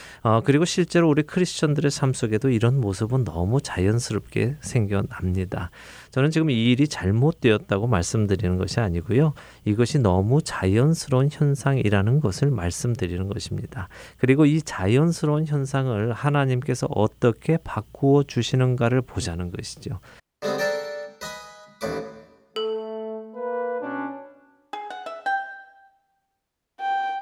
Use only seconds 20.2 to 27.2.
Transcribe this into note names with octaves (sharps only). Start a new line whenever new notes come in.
D3 G3 G#3 B3 C4
D4 A4 A#4 D5 G5
B4 D#5 G#5 B5
A1 D#2 A2 B4 D6
A3 A4
A#3 B4
B2 C#4 D4
G#4
F#5
E5
G5
G5